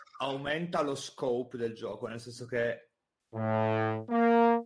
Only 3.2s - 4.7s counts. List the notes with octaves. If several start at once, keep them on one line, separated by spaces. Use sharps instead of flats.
A2
A#3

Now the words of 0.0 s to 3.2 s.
aumenta lo scope del gioco, nel senso che